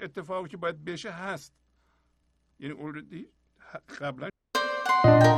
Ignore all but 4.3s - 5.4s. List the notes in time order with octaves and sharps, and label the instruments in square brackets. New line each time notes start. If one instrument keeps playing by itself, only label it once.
[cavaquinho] C5 D5
F#5 C6
[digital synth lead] A#2 [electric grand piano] D4 D#5
[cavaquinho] A#4 G5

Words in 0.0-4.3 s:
اتفاقی که باید بشه هست. یعنی اوردی قبلا